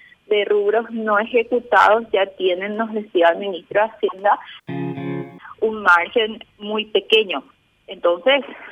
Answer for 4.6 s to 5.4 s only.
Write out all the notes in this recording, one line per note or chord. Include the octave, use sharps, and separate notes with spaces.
C#3 F3
C#3 F3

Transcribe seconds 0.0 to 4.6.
de rubros no ejecutados ya tienen, nos decía el ministro de Hacienda,